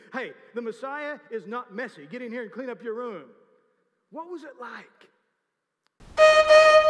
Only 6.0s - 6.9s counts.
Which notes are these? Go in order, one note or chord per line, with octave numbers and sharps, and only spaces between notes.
D#5
D#5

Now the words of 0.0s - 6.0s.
Hey, the Messiah is not messy. Get in here and clean up your room. What was it like?